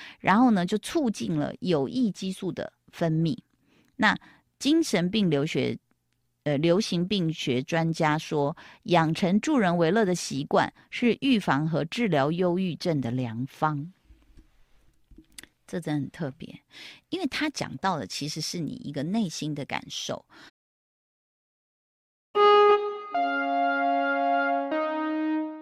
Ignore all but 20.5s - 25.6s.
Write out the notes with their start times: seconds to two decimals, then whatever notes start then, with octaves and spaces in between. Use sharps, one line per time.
22.37 G#4
23.14 C#4 F5
24.71 D#4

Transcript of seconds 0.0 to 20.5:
然后呢，就促进了有益激素的分泌。那精神病流学，呃，流行病学专家说，养成助人为乐的习惯是预防和治疗忧郁症的良方。这真的很特别，因为他讲到的其实是你一个内心的感受。